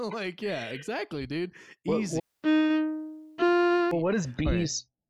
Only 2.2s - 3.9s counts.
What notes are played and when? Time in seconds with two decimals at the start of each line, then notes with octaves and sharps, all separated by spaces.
2.44 D#4
3.39 F4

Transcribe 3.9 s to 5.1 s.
Well, what is right. bees?